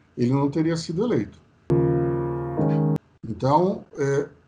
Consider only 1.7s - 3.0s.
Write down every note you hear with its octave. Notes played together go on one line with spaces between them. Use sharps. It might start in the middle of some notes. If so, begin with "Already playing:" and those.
Already playing: D#2 C#3 F3
D#3 G#3 C#4